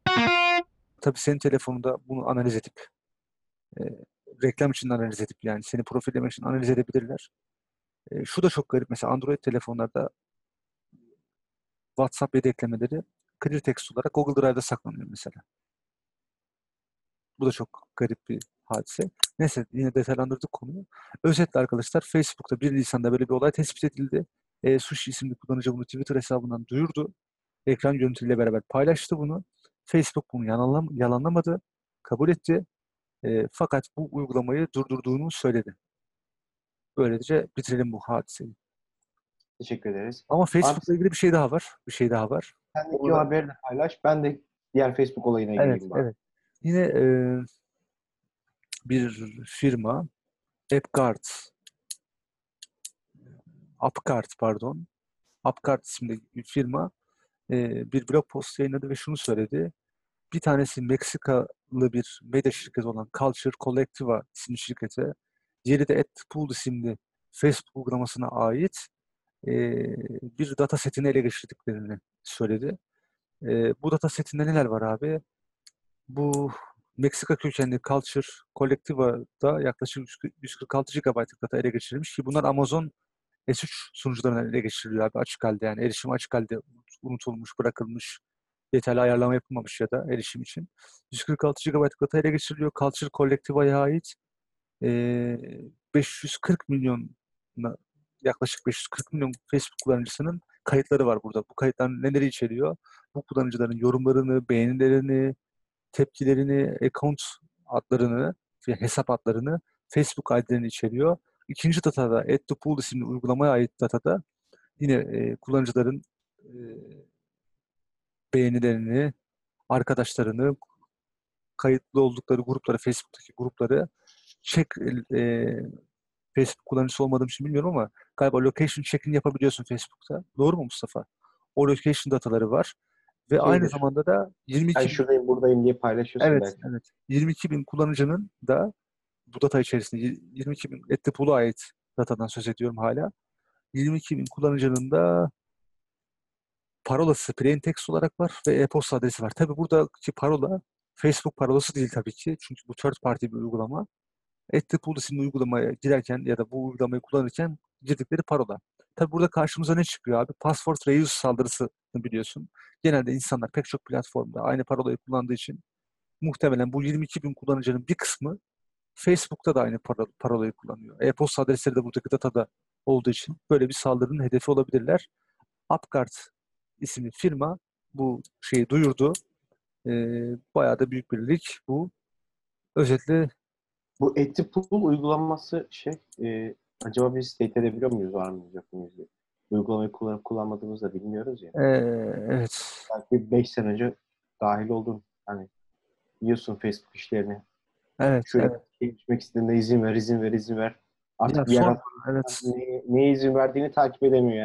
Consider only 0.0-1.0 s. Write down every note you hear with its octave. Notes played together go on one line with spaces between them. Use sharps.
F#4
A#3
F4